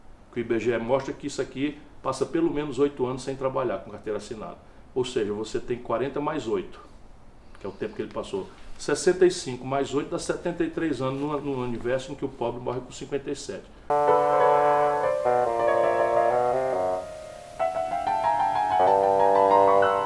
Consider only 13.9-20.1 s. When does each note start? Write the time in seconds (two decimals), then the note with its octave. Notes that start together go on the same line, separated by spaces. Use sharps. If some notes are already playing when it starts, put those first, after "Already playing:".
Already playing: D3
14.07 A4 B4
14.31 C5
14.40 B4 C#5
15.03 C5 D5
15.25 B2
15.46 A#2
15.59 D5
15.67 C#5 D#5
15.83 D5 E5
15.99 D5 E5
16.16 D#5 F5
16.31 B2
16.53 C3
16.74 F#2
17.60 E5 F#5
17.75 E5 F#5
17.91 F5 G5
18.07 G5 A5
18.24 G#5 A#5
18.39 G5 A5
18.55 F#5 G#5
18.70 F#5 G#5
18.79 F#2
18.86 G2 G5 A5
19.03 G5 A5
19.20 G#5 A#5
19.35 A5 B5
19.51 A#5 C6
19.67 B5 C#6
19.82 E6 F#6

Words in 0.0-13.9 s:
O IBGE mostra que isso aqui passa pelo menos 8 anos sem trabalhar com carteira assinada. Ou seja, você tem 40 mais 8, que é o tempo que ele passou. 65 mais 8 dá 73 anos no, universo em que o pobre morre com 57.